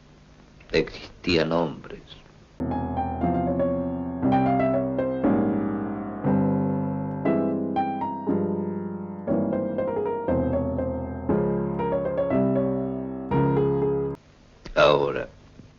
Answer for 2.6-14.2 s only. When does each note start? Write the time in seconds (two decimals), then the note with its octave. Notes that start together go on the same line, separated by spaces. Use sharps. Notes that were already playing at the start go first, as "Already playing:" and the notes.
Already playing: E1 E2 C3
2.71 G#5
2.97 G5
3.21 E2 C3 F3 C4 F5
3.34 F5
3.47 C#5
3.59 C#5
4.23 C2 C3 G3
4.32 G5
4.46 F5
4.60 E5
4.74 C#5
4.98 C5
5.24 A#1 G#2 G3 A#3 C#4 C#5
6.24 G1 G2 G3 C4
7.25 G2 E3 G#3 C4 E5
7.76 G5
8.01 A#5
8.27 G2 F3 G#3
9.27 G#1 G2 E3 G3 A#3 C#5
9.53 C5
9.78 C5
9.87 A#4
9.96 G#4
10.05 A#4
10.28 E1 E2 C3 C5
10.53 C#5
10.78 C5
11.29 C#2 C#3 F3 G#3 C#4
11.79 A#4
11.92 C#5
12.05 C5
12.18 C#5
12.30 C2 C3 G3 E5
12.55 C#5
13.31 C#2 C#3 F3 A#4
13.57 G#4
13.82 G#4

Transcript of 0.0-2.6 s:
Existían hombres.